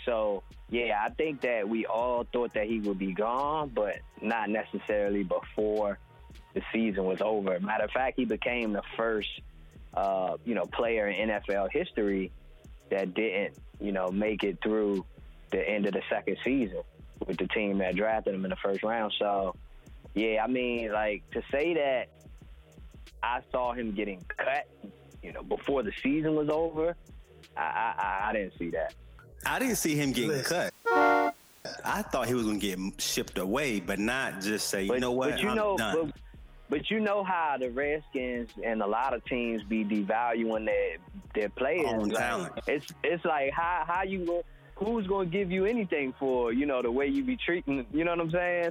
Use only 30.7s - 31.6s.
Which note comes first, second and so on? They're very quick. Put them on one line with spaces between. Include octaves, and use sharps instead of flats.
A#4 F#4 D4 F5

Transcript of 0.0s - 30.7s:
So yeah, I think that we all thought that he would be gone, but not necessarily before the season was over. Matter of fact, he became the first, uh, you know, player in NFL history that didn't, you know, make it through the end of the second season with the team that drafted him in the first round. So, yeah, I mean, like to say that I saw him getting cut, you know, before the season was over, I I, I didn't see that. I didn't see him getting Listen.